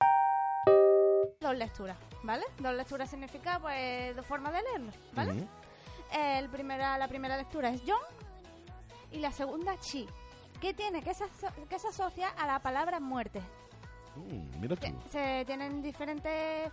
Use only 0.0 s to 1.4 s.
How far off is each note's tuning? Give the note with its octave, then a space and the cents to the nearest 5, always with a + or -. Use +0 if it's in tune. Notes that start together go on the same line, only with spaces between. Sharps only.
G5 +0 A#5 +0
G4 +0 C5 +25 D#5 +0